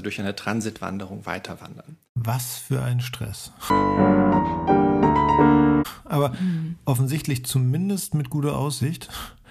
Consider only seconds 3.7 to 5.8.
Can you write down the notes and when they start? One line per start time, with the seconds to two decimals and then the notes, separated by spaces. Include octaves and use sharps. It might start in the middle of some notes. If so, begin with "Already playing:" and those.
Already playing: G1 B5
3.97 G2 D3 F#3 A#3
4.32 E2 A#5
4.67 D3 G3 A#3 G5
5.03 D2 A#5
5.16 B5
5.29 A#5
5.38 D3 A#3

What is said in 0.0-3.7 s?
durch eine Transitwanderung weiterwandern. Was für ein Stress.